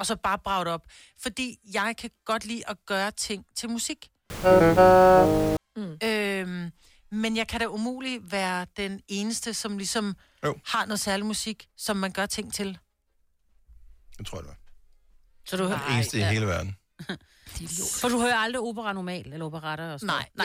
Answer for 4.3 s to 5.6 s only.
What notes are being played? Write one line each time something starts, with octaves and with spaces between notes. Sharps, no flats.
G#2 E3 F#3
E3
F#3
G#2 D#3